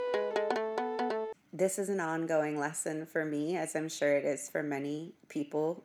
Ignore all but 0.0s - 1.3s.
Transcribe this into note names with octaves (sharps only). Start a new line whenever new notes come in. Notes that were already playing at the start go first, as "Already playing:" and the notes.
Already playing: B4
G#3
G#3 A4
B3
A3
B3
B3
A3